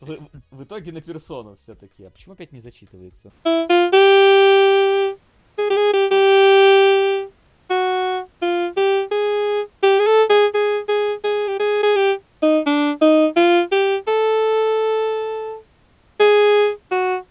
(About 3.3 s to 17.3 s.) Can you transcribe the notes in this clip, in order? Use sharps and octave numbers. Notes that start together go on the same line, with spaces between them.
E4
F4
G4
G#4
G4
G#4
G4
G4
F#4
F4
G4
G#4
G4
G#4
A4
G#4
G#4
G#4
G#4
G4
G#4
G#4
G4
D#4
D4
D#4
F4
G4
A4
G#4
F#4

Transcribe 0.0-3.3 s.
В, в итоге на персону все-таки. А почему опять не зачитывается?